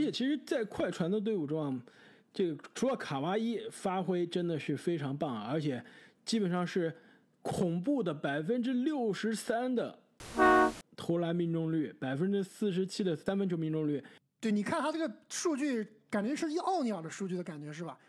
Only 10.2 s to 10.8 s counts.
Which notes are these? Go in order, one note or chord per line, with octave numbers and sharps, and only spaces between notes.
A#3 D#4 F#4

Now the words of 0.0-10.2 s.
而且，其实，在快船的队伍中啊，这个除了卡哇伊发挥真的是非常棒，而且基本上是恐怖的百分之六十三的。